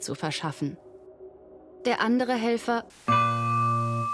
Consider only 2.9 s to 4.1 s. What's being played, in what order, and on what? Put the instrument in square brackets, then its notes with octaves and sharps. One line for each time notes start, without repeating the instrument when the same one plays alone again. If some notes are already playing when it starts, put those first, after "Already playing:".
[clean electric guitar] A#2 B4 [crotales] D6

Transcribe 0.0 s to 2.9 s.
zu verschaffen. Der andere Helfer